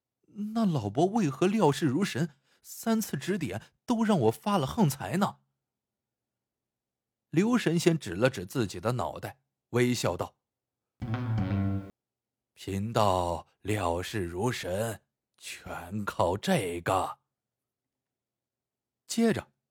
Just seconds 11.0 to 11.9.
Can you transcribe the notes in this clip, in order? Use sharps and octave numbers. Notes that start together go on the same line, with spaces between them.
B2
A2
B2
A2
F#2
G2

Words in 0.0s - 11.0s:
那老伯为何料事如神，三次指点都让我发了横财呢？”刘神仙指了指自己的脑袋，微笑道